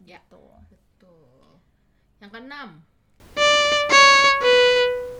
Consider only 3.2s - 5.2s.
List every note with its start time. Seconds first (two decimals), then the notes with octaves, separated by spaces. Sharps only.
3.38 D5
3.90 C#5
4.42 B4